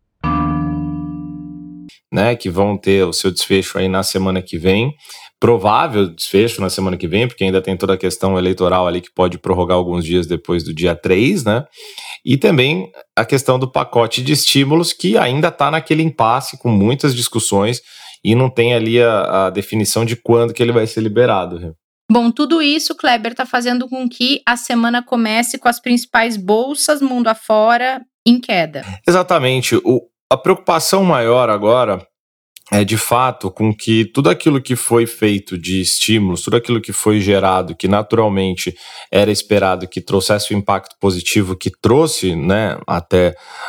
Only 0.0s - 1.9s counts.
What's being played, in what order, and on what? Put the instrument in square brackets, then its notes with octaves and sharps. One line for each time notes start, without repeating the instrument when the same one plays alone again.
[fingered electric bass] D#2 [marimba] F3 B3 D4